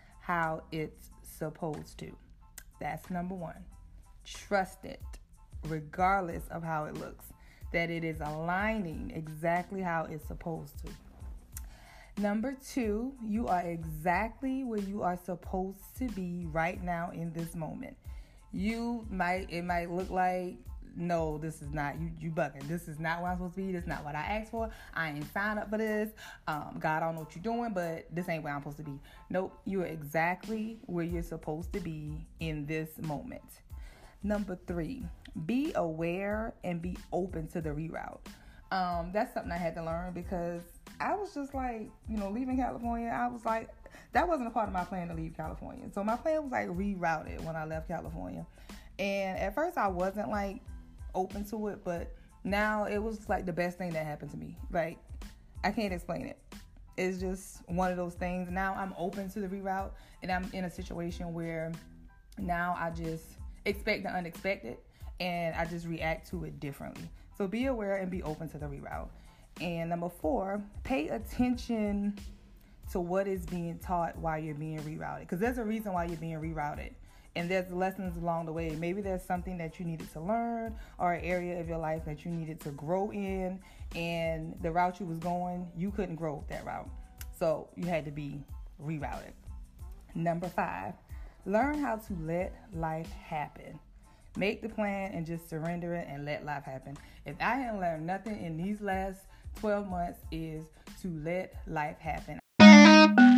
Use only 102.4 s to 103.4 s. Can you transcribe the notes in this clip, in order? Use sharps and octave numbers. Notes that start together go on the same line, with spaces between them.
G#3 D#4
D4
D#4
B3